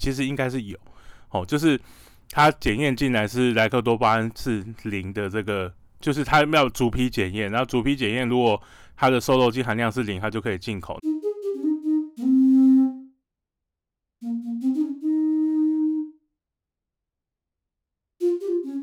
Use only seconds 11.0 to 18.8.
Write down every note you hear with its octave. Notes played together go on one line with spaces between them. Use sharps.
D#4
G#4
G4
C#4
D#4
D#4
A#3
C4
A#3
A#3
C4
D#4
C#4
D#4
F4
G4
F4
C#4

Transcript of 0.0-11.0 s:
其实应该是有，哦，就是它检验进来是莱克多巴胺是零的，这个就是它要猪皮检验，然后猪皮检验如果它的瘦肉精含量是零，它就可以进口。